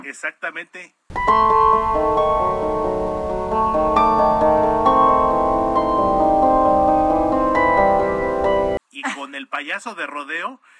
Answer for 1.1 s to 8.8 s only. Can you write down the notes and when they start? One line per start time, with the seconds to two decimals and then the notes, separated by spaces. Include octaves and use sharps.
1.16 B5
1.27 A3 C6
1.50 A3
1.73 A3
1.95 D#3
2.17 D#3 C#6
2.40 F#3
2.62 D#3
2.84 F#3
3.06 A3
3.29 F#3
3.51 A3
3.74 D#3
3.96 A3 D6
4.19 D#3
4.41 D#3
4.63 A3
4.85 C4 C#6
5.09 D#4
5.30 E3
5.54 E3
5.75 D#4 C6
5.98 G3
6.20 D#4
6.42 C4
6.65 G3
6.88 D#4
7.10 E3
7.32 C4
7.55 E3 B5
7.77 G3
7.99 G3
8.22 C4
8.44 G3 B5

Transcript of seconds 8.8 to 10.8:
Y con el payaso de rodeo,